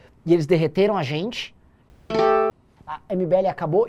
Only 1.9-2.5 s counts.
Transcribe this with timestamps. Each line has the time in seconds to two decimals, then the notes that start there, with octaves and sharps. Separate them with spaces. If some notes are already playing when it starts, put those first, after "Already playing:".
2.10 A3
2.14 A4
2.19 G4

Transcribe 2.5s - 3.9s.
A MBL acabou.